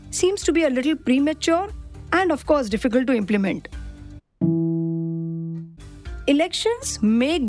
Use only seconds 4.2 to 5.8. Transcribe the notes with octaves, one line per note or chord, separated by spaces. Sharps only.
E3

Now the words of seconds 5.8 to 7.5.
Elections make